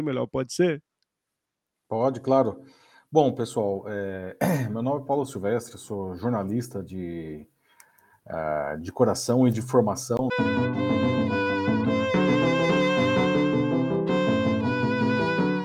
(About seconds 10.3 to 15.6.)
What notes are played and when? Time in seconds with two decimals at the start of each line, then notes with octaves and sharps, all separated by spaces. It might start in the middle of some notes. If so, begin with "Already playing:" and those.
Already playing: B4
10.38 F#2 A2
10.57 G2 B2
10.75 G2 B2 C5
10.89 F#2 A2
11.03 G2 B2
11.17 F#2 A2
11.30 G2 B4
11.50 G2
11.67 F#2 A2
11.86 F#2 A2 C5
12.14 D3 F#3
12.28 B2 D3
12.42 C3 E3
12.59 E3
12.69 D3 F#3
12.97 G2 B2
13.16 D3 F#3
13.35 D3 F#3
13.53 B2 D3
13.71 C3 E3
13.90 E3 G3
14.08 D3 F#3 C5
14.27 F#2 A2
14.45 F#2 A2
14.63 G2 B2 B4
14.83 A2 C3
15.01 A2 C3
15.19 E3 G3
15.38 D3 F#3